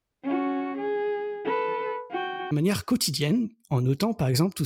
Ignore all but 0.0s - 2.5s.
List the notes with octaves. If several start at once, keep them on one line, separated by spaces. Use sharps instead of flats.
C#4 F#4
G#4
A4 B4
F#4 G5